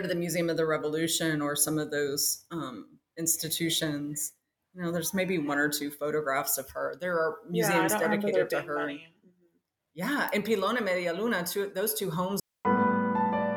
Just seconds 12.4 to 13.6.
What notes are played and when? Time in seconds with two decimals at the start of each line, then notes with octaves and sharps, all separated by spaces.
12.65 A2 G3 B3 B5
13.15 A5
13.33 D5